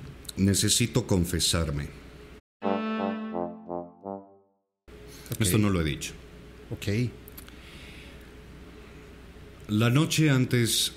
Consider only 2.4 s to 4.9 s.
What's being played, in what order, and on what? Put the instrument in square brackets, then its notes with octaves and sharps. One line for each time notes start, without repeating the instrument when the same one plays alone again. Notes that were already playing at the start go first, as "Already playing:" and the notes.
[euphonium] G2 [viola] A3
[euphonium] G2
F2
F2
G2